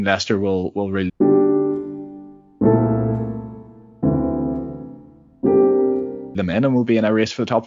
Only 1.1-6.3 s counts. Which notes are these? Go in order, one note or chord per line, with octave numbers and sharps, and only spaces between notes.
D3 G3 D4 G4
C2 A#2 A3 E4 A4
D2 C3 E3
C3 G3 D4 G4 A#4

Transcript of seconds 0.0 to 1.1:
Leicester will will reel